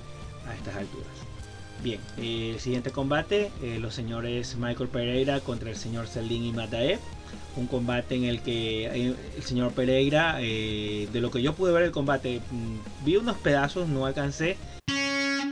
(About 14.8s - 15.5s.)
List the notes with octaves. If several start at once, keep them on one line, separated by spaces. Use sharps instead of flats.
C#4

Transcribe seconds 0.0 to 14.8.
a estas alturas. Bien, el siguiente combate, eh, los señores Michael Pereira contra el señor Celine y Mataev. Un combate en el que eh, el señor Pereira, de lo que yo pude ver el combate, mm, vi unos pedazos, no alcancé